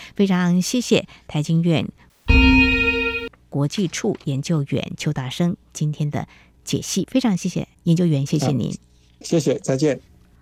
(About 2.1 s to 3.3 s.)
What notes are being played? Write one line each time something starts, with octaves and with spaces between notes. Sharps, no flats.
C4 A#4 D#7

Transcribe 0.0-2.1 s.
非常谢谢台经院